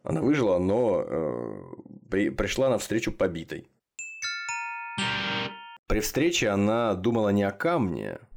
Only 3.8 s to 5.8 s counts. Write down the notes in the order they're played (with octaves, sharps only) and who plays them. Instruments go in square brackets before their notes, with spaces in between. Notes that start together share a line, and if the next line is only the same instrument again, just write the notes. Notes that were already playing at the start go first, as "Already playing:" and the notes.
[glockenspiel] E7
F6 A6 C#7
A#5 D#7
[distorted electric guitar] G3 A#4 [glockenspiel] F7 G7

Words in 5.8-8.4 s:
При встрече она думала не о камне.